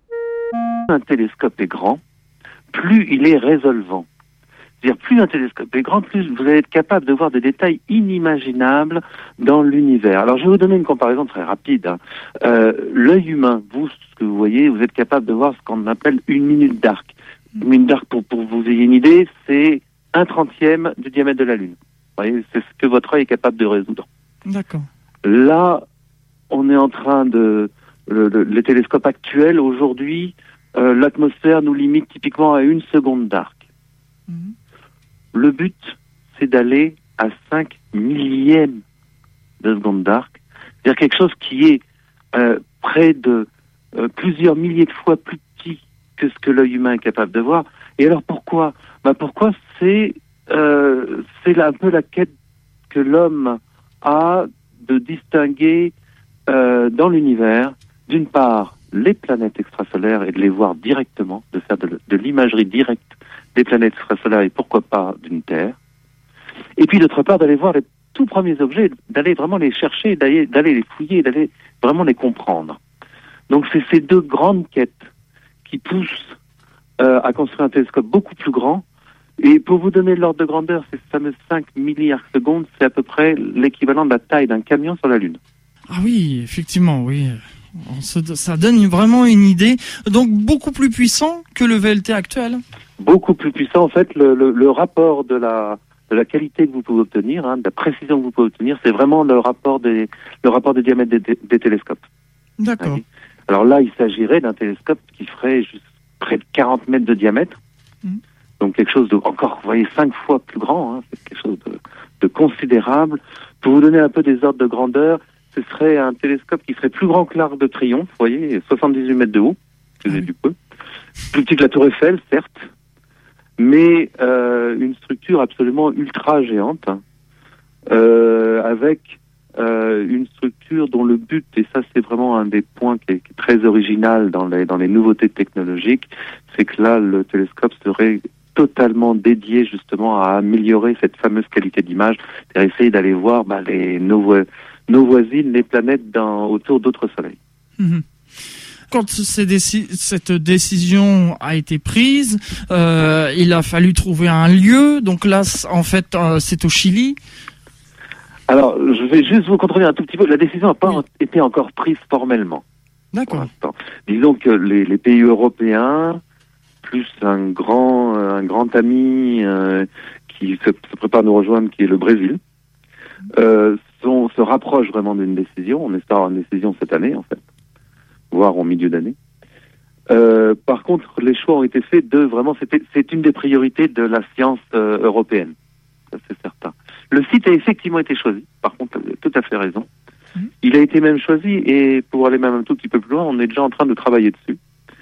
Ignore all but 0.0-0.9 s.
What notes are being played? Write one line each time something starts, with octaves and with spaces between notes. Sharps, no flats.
A#4
A#3